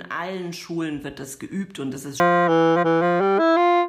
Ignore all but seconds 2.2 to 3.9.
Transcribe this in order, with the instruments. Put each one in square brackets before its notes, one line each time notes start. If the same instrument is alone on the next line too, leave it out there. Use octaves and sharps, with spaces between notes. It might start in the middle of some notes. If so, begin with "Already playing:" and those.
Already playing: [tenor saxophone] F3
E3
F3
E3
F3
G3
E4
F4